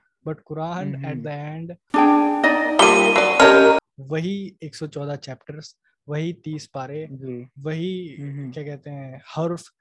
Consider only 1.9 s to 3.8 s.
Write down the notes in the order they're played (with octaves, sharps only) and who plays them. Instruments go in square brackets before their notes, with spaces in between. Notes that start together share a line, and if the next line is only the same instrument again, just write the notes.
[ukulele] D4 G#4 G5
D#4 D5 D#5
[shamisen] G3 A#3 [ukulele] F4 [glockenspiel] D#7 G7
[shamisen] F#3 D5
[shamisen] C#4 A#4 [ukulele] G4 C#5 D#5 [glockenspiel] F6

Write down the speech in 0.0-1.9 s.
but Quran at the end